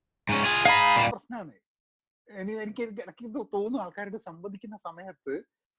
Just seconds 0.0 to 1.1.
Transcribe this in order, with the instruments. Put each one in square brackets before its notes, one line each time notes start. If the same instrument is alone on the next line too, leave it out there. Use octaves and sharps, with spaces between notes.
[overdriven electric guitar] G#2 C#4
F4 G#4
[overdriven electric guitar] D#4 G#4 [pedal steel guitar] F5 B5
[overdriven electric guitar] A#2 G3